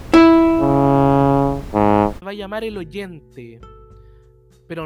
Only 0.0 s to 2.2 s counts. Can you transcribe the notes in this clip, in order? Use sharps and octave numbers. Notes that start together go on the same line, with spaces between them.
E4
C#3
G#2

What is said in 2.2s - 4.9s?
va a llamar el oyente pero